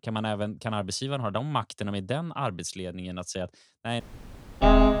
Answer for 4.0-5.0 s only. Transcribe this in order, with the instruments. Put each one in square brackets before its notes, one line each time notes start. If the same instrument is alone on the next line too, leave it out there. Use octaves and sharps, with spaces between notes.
[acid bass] D#1 [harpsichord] C3 [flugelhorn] G#3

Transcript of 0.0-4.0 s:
Kan, man även, kan arbetsgivaren ha de makterna med den arbetsledningen att säga att nej,